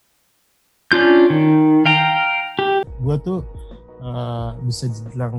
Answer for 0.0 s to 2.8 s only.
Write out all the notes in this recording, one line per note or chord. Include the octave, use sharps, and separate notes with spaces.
C#4 D4 F4 G6
D#3
F5 G5 A#5
G4